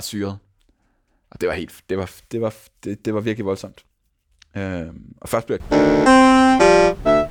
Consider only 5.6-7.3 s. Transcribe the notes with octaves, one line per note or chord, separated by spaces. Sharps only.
D2 D#3 D4
C4
F3 G3
D2 E5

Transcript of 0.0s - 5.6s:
syret. Og det var helt, det var, det var, det, det var virkelig voldsomt. Øhm, og først blev jeg